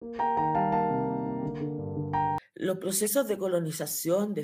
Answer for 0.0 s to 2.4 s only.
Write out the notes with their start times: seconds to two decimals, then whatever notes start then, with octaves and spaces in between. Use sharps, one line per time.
0.01 A#3
0.19 A#3 G5 A#5
0.37 D#3 G5 A#5
0.55 G3 F5 A5
0.72 A#3 F5 A5
0.90 C3
1.07 A#3
1.26 A#3
1.43 D3
1.60 D3
1.78 G2
1.96 D3
2.13 G5 A#5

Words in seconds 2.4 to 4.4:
los procesos de colonización de